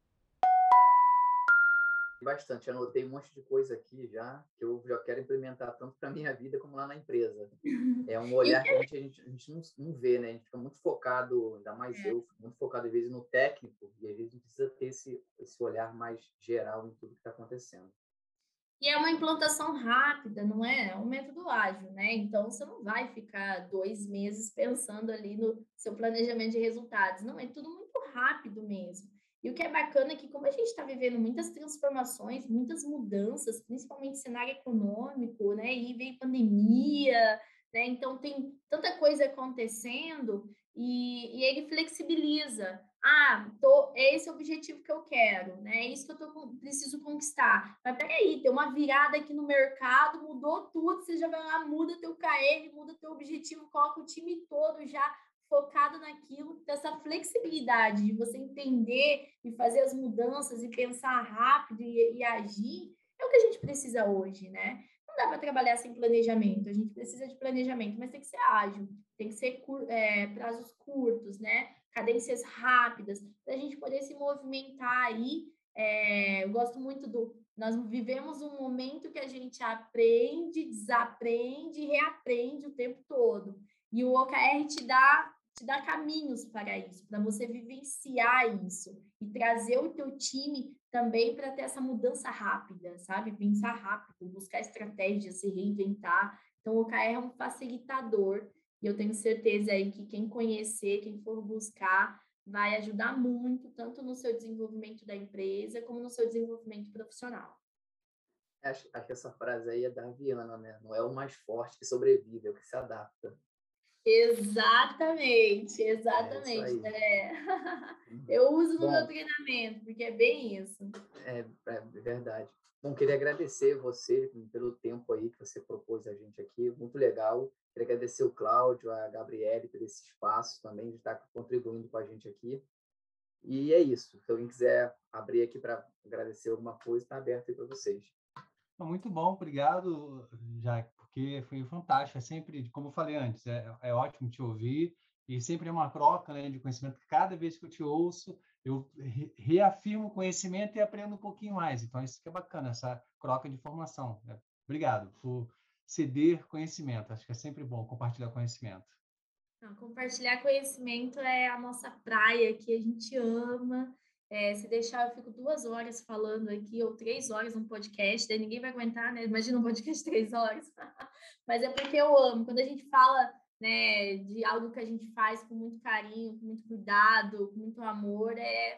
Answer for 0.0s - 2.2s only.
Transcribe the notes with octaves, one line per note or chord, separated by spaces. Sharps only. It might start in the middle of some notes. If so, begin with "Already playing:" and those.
F#5
B5
F6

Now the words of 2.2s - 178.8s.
bastante. Anotei um monte de coisa aqui já, que eu já quero implementar tanto para minha vida como lá na empresa. É um olhar que a gente, a gente, a gente não, não, vê, né? A gente fica muito focado, ainda mais é. eu, muito focado às vezes no técnico, e às vezes a gente precisa ter esse, esse olhar mais geral em tudo que está acontecendo. E é uma implantação rápida, não é? É um método ágil, né? Então, você não vai ficar dois meses pensando ali no seu planejamento de resultados. Não, é tudo muito rápido mesmo. E o que é bacana é que, como a gente está vivendo muitas transformações, muitas mudanças, principalmente cenário econômico, né? E veio pandemia, né? Então, tem tanta coisa acontecendo e, e ele flexibiliza ah, tô, é esse o objetivo que eu quero, né? É isso que eu tô, preciso conquistar. Mas peraí, tem uma virada aqui no mercado, mudou tudo, você já vai lá, muda teu KR, muda teu objetivo, coloca o time todo já focado naquilo, dessa flexibilidade de você entender e fazer as mudanças e pensar rápido e, e agir, é o que a gente precisa hoje, né? Não dá para trabalhar sem planejamento, a gente precisa de planejamento, mas tem que ser ágil, tem que ser é, prazos curtos, né? Cadências rápidas, para a gente poder se movimentar aí. É, eu gosto muito do. Nós vivemos um momento que a gente aprende, desaprende e reaprende o tempo todo. E o OKR te dá, te dá caminhos para isso, para você vivenciar isso e trazer o teu time também para ter essa mudança rápida, sabe? Pensar rápido, buscar estratégias, se reinventar. Então, o OKR é um facilitador e eu tenho certeza aí que quem conhecer, quem for buscar, vai ajudar muito, tanto no seu desenvolvimento da empresa, como no seu desenvolvimento profissional. Acho, acho que essa frase aí é da Viana, né? Não é o mais forte que sobrevive, é o que se adapta. Exatamente, exatamente. É, é. Eu uso no Bom, meu treinamento, porque é bem isso. É, é verdade. Bom, queria agradecer você pelo tempo aí que você propôs a gente aqui, muito legal. Queria agradecer o Cláudio, a Gabriele por esse espaço também de estar contribuindo com a gente aqui. E é isso. Se alguém quiser abrir aqui para agradecer alguma coisa, está aberto aí para vocês. Muito bom, obrigado, Jaque, porque foi fantástico. É sempre, como eu falei antes, é, é ótimo te ouvir e sempre é uma troca né, de conhecimento. Cada vez que eu te ouço, eu reafirmo o conhecimento e aprendo um pouquinho mais. Então, isso que é bacana, essa troca de informação. Obrigado por ceder conhecimento. Acho que é sempre bom compartilhar conhecimento. Não, compartilhar conhecimento é a nossa praia que a gente ama. É, se deixar, eu fico duas horas falando aqui, ou três horas no podcast, daí ninguém vai aguentar, né? Imagina um podcast três horas. Mas é porque eu amo. Quando a gente fala né, de algo que a gente faz com muito carinho, com muito cuidado, com muito amor, é